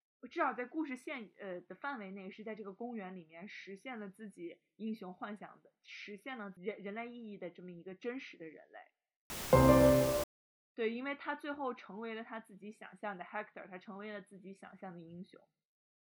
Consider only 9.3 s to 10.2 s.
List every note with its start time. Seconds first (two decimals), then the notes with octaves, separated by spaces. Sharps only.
9.53 C2 C5
9.69 D5